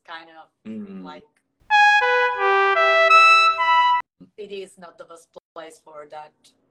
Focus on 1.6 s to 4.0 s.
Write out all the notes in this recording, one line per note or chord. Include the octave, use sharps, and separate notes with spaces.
G#5
B4
G4
E5
E6
B5